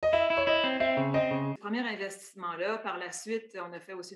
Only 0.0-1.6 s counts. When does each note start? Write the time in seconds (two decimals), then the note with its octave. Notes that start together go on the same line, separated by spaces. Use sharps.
0.03 D#5
0.13 E4 E5
0.30 E4
0.37 C#5
0.47 E4 D#5
0.64 C4
0.80 C4 E5
0.97 C#3
1.14 C4 D#5
1.31 C#3